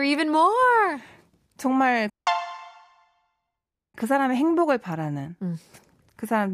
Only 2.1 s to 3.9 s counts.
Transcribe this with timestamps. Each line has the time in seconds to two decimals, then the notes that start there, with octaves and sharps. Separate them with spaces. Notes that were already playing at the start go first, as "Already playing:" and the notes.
2.27 F5 A5 C6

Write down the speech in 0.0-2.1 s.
even more. 정말